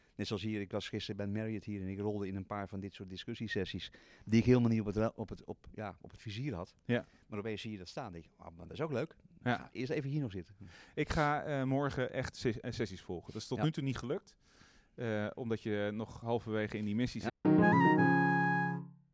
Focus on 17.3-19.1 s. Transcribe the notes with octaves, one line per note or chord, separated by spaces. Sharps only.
D#3 F#3
F3 G#3
G#5
C#3 F3 B5
D#3 F#3 A#5
C#3 F3 G#5